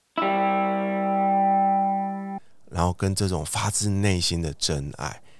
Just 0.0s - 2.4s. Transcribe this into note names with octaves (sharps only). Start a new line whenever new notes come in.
G3 E4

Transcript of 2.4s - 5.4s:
然后跟这种发自内心的真爱。